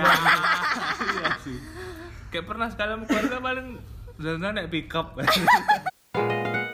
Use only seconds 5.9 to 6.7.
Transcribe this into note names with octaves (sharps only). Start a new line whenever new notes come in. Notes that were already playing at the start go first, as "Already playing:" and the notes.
A#2 G#3 B3 F5
D#5
F5
F#5